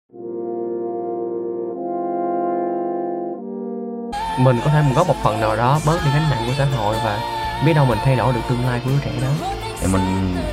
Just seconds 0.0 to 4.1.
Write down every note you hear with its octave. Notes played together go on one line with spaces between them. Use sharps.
C2 A#2 F3 A#3 F4
E3 G#3 C4 F4
G2 G3 A#3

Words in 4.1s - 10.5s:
mình có thể góp một phần nào đó bớt đi gánh nặng của xã hội và biết đâu mình thay đổi được tương lai của đứa trẻ đó. Thì mình